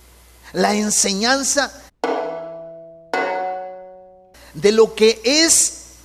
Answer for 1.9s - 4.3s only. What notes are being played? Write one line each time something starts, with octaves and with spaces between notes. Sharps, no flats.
E3
F#3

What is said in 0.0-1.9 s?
la enseñanza